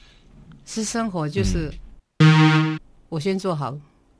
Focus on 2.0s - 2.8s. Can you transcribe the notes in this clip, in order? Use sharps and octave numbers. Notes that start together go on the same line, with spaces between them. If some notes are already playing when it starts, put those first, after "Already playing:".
D#3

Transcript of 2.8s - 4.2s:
我先做好。